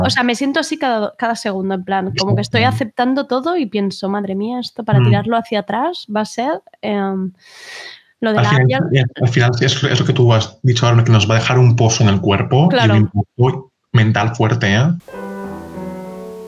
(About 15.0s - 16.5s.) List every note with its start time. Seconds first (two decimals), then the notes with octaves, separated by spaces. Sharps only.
15.08 C5
15.13 G3 B4
15.44 E2
15.74 F#3
16.04 A3